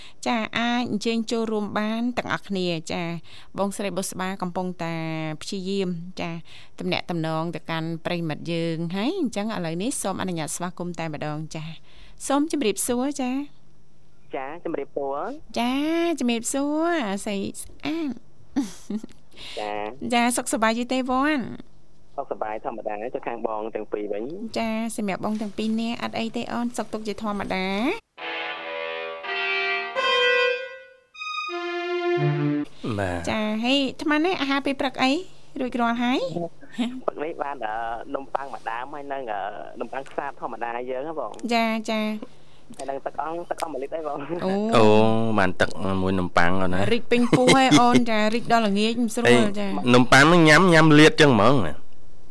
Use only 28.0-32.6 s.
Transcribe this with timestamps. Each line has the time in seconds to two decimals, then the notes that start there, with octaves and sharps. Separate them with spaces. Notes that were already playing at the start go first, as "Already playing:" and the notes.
28.18 F#2 D3 E3
28.52 E2
29.23 F3 A#3 G4
29.96 B4 C5
31.13 D#6
31.48 F4
32.16 D3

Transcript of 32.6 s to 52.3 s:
បាទចាហេអាត្មានេះអាហារពេលព្រឹកអីរួចរាល់ហើយព្រឹកនេះបាននំប៉័ងម្ដាមហើយនឹងនំប៉័ងខ្សាបធម្មតាយើងហ៎បងចាចា ហើយនឹងទឹកអង្គទឹកអង្គ1លីត្រអីបងអូអូ បានទឹកមួយនំប៉័ងអូនណារីកពេញពោះហើយអូនចារីកដល់ល្ងាចមិនស្រួលចានំប៉័ងនឹងញ៉ាំញ៉ាំលៀតចឹងហ្មងណាអត់